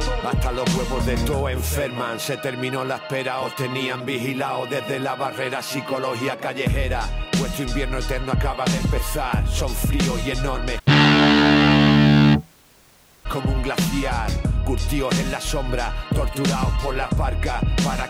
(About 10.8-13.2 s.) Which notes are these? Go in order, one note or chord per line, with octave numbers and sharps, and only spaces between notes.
D2 D3